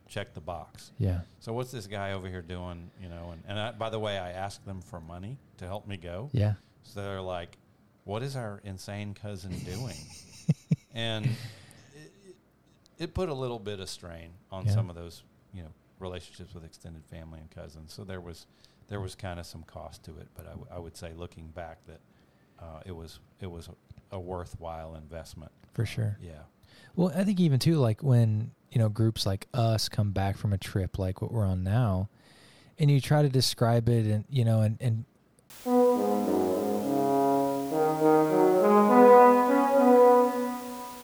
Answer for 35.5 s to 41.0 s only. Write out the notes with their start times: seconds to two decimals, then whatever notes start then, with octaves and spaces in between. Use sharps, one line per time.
35.66 B3
35.96 G#2
36.25 F#2
36.54 G#2
36.84 C#3
37.72 D#3
38.02 D#3
38.31 F#3
38.60 G#3
38.89 B3
39.48 C#4
39.78 B3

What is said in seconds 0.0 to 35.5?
Check the box. Yeah. So what's this guy over here doing? You know, and, and I, by the way, I asked them for money to help me go. Yeah. So they're like, what is our insane cousin doing? and it put a little bit of strain on yeah. some of those, you know, relationships with extended family and cousins. So there was there was kind of some cost to it, but I, w- I would say looking back that uh, it was it was a, a, worthwhile investment for sure. Yeah. Well, I think even too like when you know groups like us come back from a trip like what we're on now, and you try to describe it and you know and and